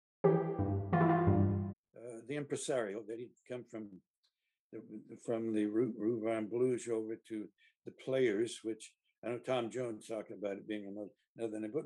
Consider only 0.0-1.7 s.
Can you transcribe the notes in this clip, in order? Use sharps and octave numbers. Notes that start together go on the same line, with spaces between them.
E3 G4
G2
E3 F4
E4
F4
G2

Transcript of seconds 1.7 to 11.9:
uh, the impresario that he'd come from the, from the Ruban Bleu over to the Players, which I know Tom Jones talking about it being another, another name, but